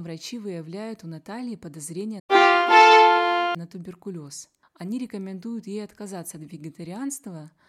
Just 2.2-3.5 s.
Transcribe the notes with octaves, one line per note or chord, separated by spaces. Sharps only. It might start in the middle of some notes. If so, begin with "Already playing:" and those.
F4 G4
F4 A4